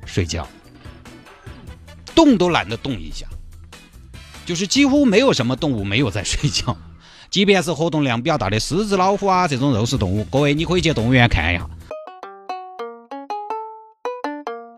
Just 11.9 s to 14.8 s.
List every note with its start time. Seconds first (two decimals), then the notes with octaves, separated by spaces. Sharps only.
11.91 D#5
12.07 F#4
12.23 G3
12.49 F#4
12.79 A#3
13.11 C#4
13.30 G#4
13.50 A4
14.05 B4
14.24 D4
14.47 A#3